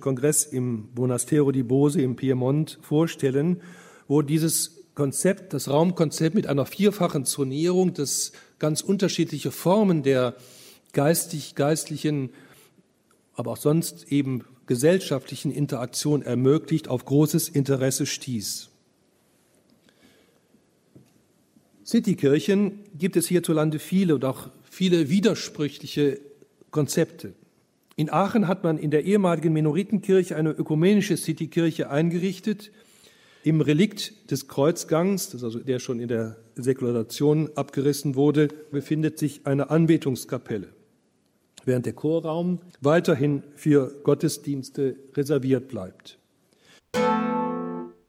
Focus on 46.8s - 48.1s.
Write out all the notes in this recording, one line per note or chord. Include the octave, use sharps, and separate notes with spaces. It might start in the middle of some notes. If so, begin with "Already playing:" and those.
F3 A3 B3